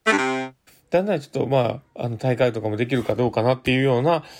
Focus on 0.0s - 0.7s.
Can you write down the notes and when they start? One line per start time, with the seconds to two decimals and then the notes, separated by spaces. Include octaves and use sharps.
0.06 A3
0.12 G2
0.17 C3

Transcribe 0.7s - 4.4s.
だんだんちょっと、まあ、あの、大会とかもできるかどうかなっていうような